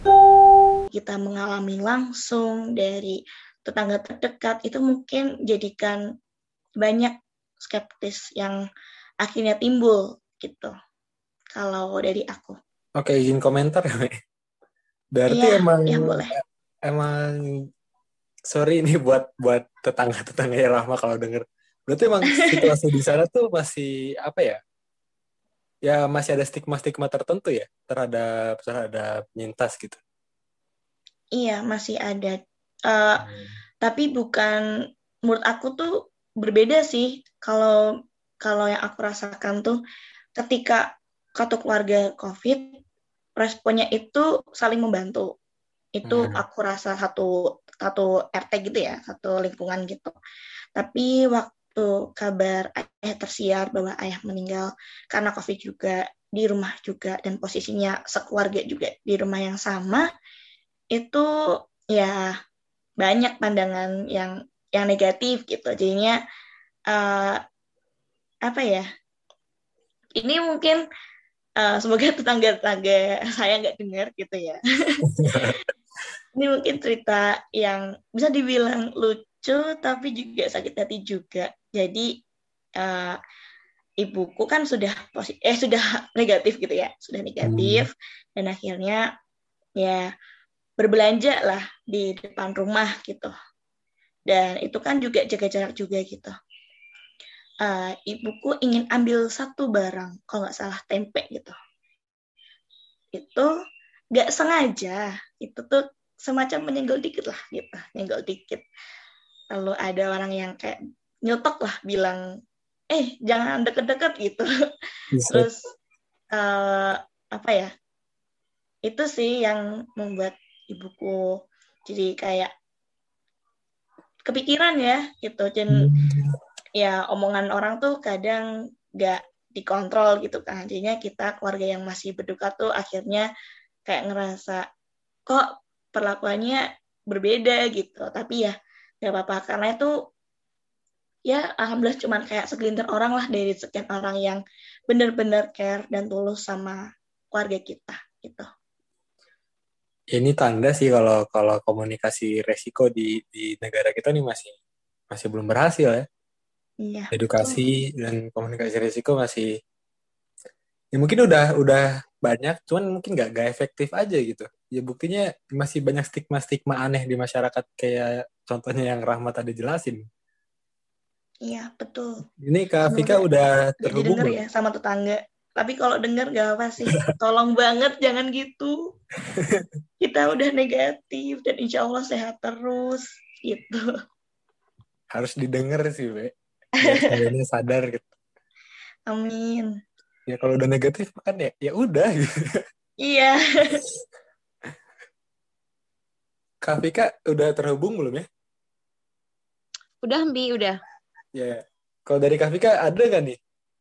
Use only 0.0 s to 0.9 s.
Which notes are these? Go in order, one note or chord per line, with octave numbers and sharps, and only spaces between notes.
G4 G5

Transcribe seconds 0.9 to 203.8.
kita mengalami langsung dari tetangga terdekat itu mungkin jadikan banyak skeptis yang akhirnya timbul gitu. Kalau dari aku. Oke, izin komentar ya, Berarti ya, emang ya boleh. emang sorry ini buat buat tetangga-tetangga ya Rahma kalau denger. Berarti emang situasi di sana tuh masih apa ya? Ya masih ada stigma-stigma tertentu ya terhadap terhadap penyintas gitu. Iya, masih ada. Uh, hmm. Tapi bukan menurut aku tuh berbeda sih kalau kalau yang aku rasakan tuh ketika satu keluarga COVID responnya itu saling membantu itu hmm. aku rasa satu satu RT gitu ya satu lingkungan gitu tapi waktu kabar ayah tersiar bahwa ayah meninggal karena COVID juga di rumah juga dan posisinya sekeluarga juga di rumah yang sama itu ya banyak pandangan yang yang negatif gitu. Jadinya uh, apa ya ini mungkin uh, semoga tetangga-tetangga saya nggak dengar gitu ya. Ini mungkin cerita yang bisa dibilang lucu tapi juga sakit hati juga. Jadi uh, ibuku kan sudah positif eh sudah negatif gitu ya sudah negatif. Hmm. dan akhirnya ya berbelanja lah di depan rumah gitu. Dan itu kan juga jaga jarak juga gitu. Uh, ibuku ingin ambil satu barang kalau nggak salah tempe gitu. Itu nggak sengaja itu tuh semacam menyenggol dikit lah gitu nyenggol dikit lalu ada orang yang kayak nyotok lah bilang eh jangan deket-deket gitu Bisa. terus uh, apa ya itu sih yang membuat ibuku jadi kayak kepikiran ya gitu dan hmm. ya omongan orang tuh kadang gak dikontrol gitu kan jadinya kita keluarga yang masih berduka tuh akhirnya kayak ngerasa kok perlakuannya berbeda gitu tapi ya gak apa-apa karena itu ya alhamdulillah cuman kayak segelintir orang lah dari sekian orang yang benar-benar care dan tulus sama keluarga kita gitu ini tanda sih kalau kalau komunikasi resiko di di negara kita nih masih masih belum berhasil ya iya edukasi betul. dan komunikasi resiko masih ya mungkin udah udah banyak cuman mungkin nggak nggak efektif aja gitu. Ya buktinya masih banyak stigma stigma aneh di masyarakat kayak contohnya yang Rahmat tadi jelasin. Iya betul. Ini Kak Vika udah terhubung ya sama tetangga. Tapi kalau dengar gak apa sih. Tolong banget jangan gitu. Kita udah negatif dan insya Allah sehat terus gitu. Harus didengar sih Be. Sadar gitu. Amin ya kalau udah negatif kan ya ya udah gitu. Iya. Kak Vika udah terhubung belum ya? Udah, Mbi, udah. Ya. Kalau dari Kak Vika ada gak nih